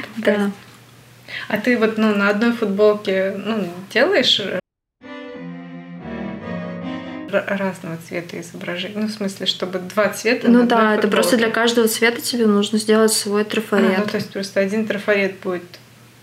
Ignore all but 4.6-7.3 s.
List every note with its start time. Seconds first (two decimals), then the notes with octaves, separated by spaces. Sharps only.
5.01 C4 D4 B4
5.34 F3 C4
5.99 D#2 C3 G3 A3 E4 F#4
6.42 F2 G#2 A#3 B4 C#5 D#5
6.81 F#3 C4 D#4 E4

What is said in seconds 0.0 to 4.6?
да. А ты вот ну, на одной футболке ну, делаешь